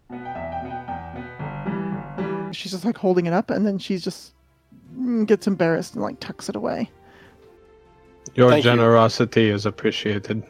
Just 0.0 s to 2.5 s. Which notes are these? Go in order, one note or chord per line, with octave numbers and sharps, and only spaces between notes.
B2 B3
G5
E2 E5
G5
B2 B3
G5
E2 G5
B2 B3
G1
G2 E3 G3
G1
G2 E3 G3